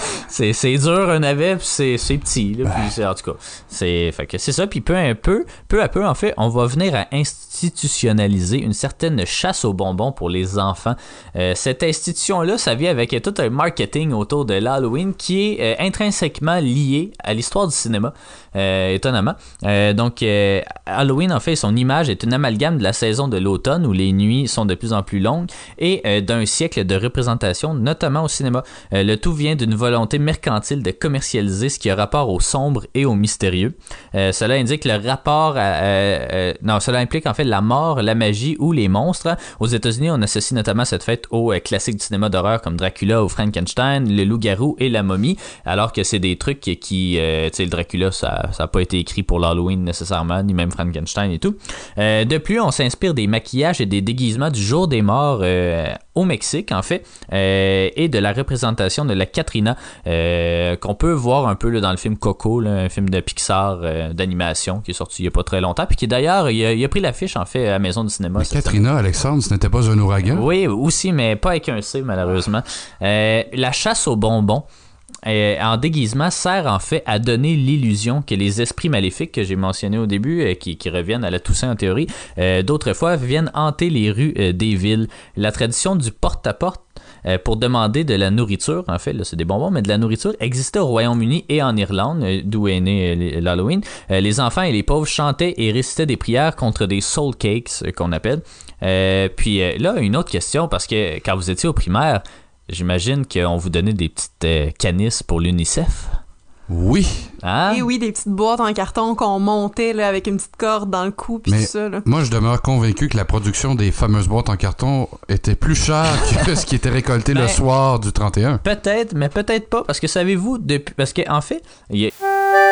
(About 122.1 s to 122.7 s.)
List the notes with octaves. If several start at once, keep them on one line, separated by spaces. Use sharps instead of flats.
G4
D5